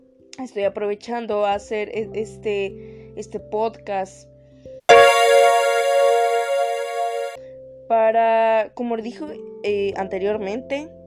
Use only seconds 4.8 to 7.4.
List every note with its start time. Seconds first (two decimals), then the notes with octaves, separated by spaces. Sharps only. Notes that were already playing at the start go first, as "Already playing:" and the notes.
4.89 A#4 C#5 F5